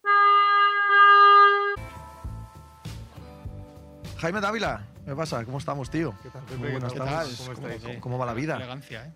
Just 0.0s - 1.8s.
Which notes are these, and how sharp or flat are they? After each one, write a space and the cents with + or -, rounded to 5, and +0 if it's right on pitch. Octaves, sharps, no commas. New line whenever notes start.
G#4 -40
G#4 -45